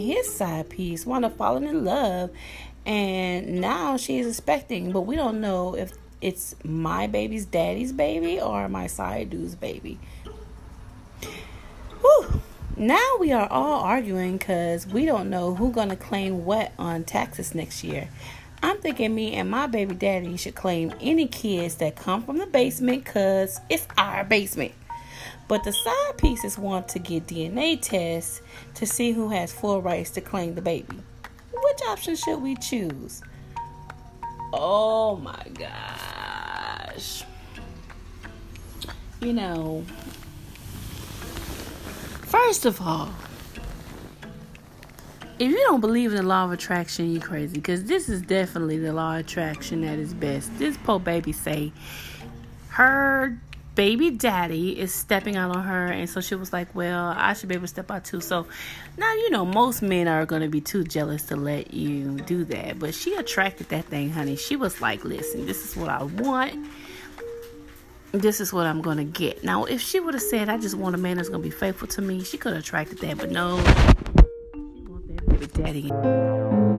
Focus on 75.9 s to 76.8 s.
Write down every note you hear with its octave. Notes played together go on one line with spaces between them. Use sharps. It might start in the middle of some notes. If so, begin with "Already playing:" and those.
Already playing: A2 C#3
C4
G#2